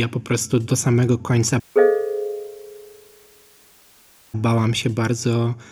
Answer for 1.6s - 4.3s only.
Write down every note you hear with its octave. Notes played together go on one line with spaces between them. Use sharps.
G#4 A4 C5 D#5 F5